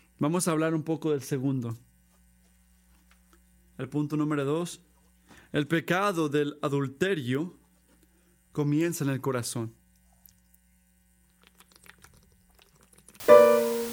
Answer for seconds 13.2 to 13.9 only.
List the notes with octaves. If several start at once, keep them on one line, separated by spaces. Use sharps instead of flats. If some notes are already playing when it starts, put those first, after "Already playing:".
A#3 B4 D5